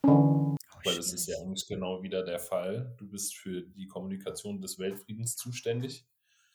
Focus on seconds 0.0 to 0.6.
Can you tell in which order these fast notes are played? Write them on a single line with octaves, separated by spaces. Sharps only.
C#4 D3 E3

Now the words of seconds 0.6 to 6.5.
Oh, Weil das ist ja eigentlich genau wieder der Fall. Du bist für die Kommunikation des Weltfriedens zuständig